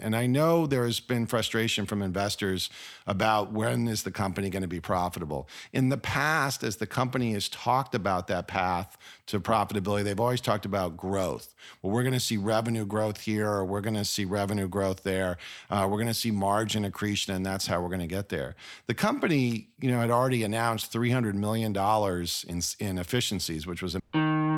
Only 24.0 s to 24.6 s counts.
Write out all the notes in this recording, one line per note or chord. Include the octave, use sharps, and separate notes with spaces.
D#3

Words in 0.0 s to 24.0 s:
And I know there's been frustration from investors about when is the company going to be profitable. In the past, as the company has talked about that path to profitability, they've always talked about growth. Well, we're going to see revenue growth here, or we're going to see revenue growth there. Uh, we're going to see margin accretion, and that's how we're going to get there. The company, you know, had already announced $300 million in, in efficiencies, which was a